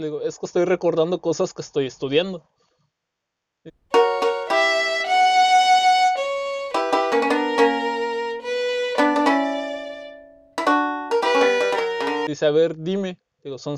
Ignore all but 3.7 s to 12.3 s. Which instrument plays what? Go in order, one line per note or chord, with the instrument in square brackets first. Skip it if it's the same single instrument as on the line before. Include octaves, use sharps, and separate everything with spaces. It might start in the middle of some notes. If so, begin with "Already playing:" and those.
[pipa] F#4 A#4 [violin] C#5
[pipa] F#4 A#4
[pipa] E4 G4 [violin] E5
[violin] F#5
C#5
[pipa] E4 G4 [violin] B4
[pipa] E4 G4
A#3 C#4
C#4
[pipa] B3 D4 [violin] A#4
[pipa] A#3 C#4
[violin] B4
[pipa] B3 D4 [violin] D5
[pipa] D4
C#4 E4
E4
D4 F#4
A#4
[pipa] E4 G4 [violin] B4
[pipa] C#4
G3 B3
G3
G3
[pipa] F#3 [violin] A#4
[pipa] C#3
D3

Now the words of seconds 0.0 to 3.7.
Le digo, es que estoy recordando cosas que estoy estudiando. Y